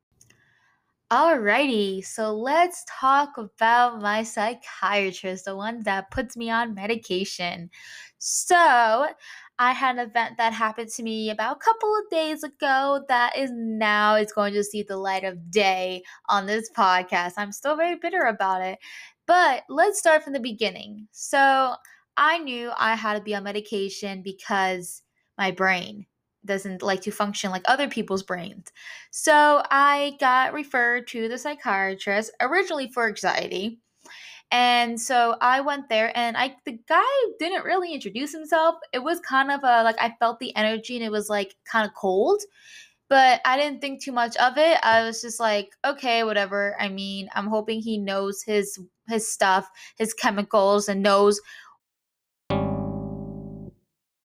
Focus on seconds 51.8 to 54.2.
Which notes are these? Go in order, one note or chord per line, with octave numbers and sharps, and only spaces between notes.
G#1 G3 C#4